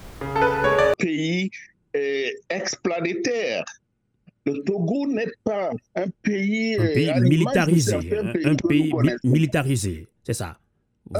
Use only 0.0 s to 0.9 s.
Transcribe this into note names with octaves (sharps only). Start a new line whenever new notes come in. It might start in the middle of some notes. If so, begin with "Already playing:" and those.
C#3
A4
B4
G#3 C#5
D5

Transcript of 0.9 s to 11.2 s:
pays eh, explanétaire. Le Togo n'est pas un pays, un pays militarisé. Un, pays, militarisé, c'est ça. Vous